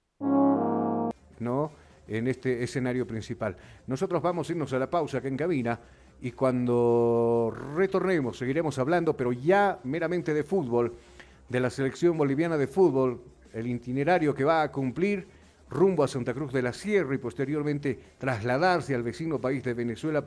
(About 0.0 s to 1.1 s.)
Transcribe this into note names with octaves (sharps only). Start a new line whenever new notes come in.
G#2 F3 C#4
A#3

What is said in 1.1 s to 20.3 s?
¿no? En este escenario principal. Nosotros vamos a irnos a la pausa acá en cabina y cuando retornemos seguiremos hablando, pero ya meramente de fútbol, de la selección boliviana de fútbol, el itinerario que va a cumplir rumbo a Santa Cruz de la Sierra y posteriormente trasladarse al vecino país de Venezuela